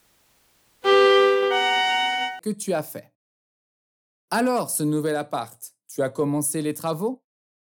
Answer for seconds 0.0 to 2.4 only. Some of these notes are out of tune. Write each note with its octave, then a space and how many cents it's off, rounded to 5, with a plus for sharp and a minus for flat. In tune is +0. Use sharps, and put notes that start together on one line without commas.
G4 +10 B4 +20
F#5 +15 A#5 +0